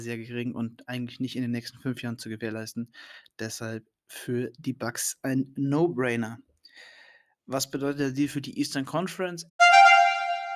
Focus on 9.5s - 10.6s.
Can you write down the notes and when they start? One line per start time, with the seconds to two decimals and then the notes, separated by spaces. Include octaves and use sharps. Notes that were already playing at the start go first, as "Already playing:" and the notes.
9.60 F5
9.72 G5
9.84 F5